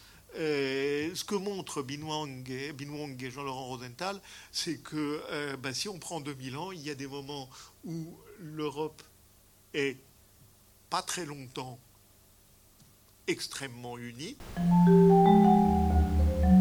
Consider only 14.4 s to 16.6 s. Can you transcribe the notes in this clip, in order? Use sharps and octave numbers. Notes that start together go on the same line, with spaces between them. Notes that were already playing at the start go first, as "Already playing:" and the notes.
F3
A5
G4
G5
G#3
F#5
D#2
D2
C5
F#3